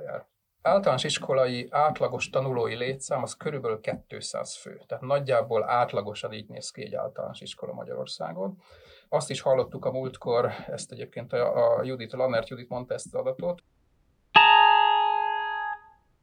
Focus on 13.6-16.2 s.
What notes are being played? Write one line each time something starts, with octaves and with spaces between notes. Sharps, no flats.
G#4 A5 A#5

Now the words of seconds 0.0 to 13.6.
jár. Általános iskolai átlagos tanulói létszám az körülbelül 200 fő. Tehát nagyjából átlagosan így néz ki egy általános iskola Magyarországon. Azt is hallottuk a múltkor, ezt egyébként a, a Judit, a Lannert Judit mondta ezt az adatot,